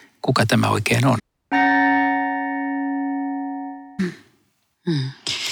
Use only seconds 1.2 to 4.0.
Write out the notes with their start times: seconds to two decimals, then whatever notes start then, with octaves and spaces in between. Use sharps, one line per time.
1.52 C#4 F#5 A#5 A6 A#6 C#7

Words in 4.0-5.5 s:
Mm. Mm.